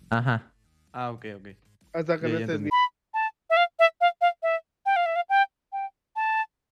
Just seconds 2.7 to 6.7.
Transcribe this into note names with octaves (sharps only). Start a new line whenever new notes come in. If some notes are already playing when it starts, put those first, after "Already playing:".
B5
A5
E5
F5
E5
F5
F5
E5
G5
F5
E5
F5
G5
G5
A5